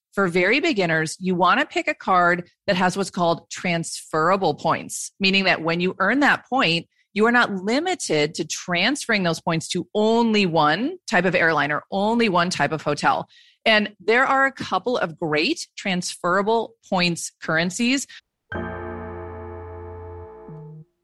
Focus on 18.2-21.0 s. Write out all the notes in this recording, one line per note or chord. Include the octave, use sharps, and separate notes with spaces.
A#1 F2 A4 G6
D#3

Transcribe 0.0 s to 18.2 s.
for very beginners, you want to pick a card that has what's called transferable points, meaning that when you earn that point, you are not limited to transferring those points to only one type of airline or only one type of hotel. And there are a couple of great transferable points currencies.